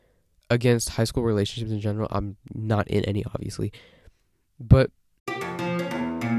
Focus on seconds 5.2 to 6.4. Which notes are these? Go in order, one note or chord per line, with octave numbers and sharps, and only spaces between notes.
G4
F2
F3
C#4
E2
A#2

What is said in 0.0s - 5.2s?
against high school relationships in general. I'm not in any, obviously, but